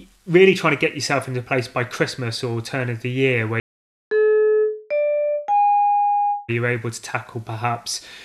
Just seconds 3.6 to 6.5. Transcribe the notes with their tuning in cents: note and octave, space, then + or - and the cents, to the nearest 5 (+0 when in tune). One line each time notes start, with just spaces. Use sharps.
A4 -45
D5 +10
G#5 -25